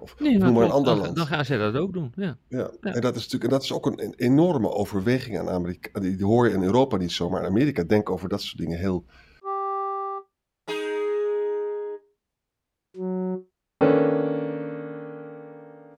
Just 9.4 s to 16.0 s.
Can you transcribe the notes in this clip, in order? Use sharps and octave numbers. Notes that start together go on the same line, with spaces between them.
G4
G#3 D#4 G#4
F#3
D#3 A#3 C#4 D4 A4 B4